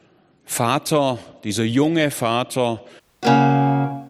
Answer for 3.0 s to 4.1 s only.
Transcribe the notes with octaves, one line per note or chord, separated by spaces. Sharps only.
C#3 A#3 F#4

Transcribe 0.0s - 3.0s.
Vater, dieser junge Vater